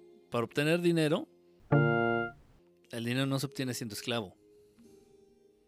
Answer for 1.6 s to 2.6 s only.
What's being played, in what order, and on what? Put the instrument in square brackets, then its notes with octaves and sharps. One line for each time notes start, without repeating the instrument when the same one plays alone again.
[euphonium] A#2 [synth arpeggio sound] D3 [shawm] F5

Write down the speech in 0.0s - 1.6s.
Para obtener dinero.